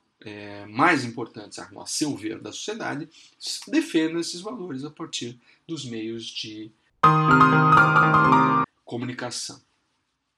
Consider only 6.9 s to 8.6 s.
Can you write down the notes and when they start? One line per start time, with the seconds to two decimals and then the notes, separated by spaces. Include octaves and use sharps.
7.03 D#3 C6 D#6
7.28 C3 F6
7.40 C6 D#6
7.52 D#3
7.72 D#6
7.77 D#3 D6 F6
7.96 D6 F6
8.02 D#3
8.14 C6 D#6
8.24 C3 C6
8.32 A#5 D6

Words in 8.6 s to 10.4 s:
comunicação.